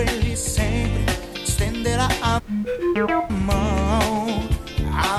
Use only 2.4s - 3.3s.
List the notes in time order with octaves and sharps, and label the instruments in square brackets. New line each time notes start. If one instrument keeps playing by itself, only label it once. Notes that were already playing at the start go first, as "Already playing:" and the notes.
[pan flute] G#3
B4
F4
[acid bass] G#3 [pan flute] A4
[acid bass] E4 [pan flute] F5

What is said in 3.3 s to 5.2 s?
mão, a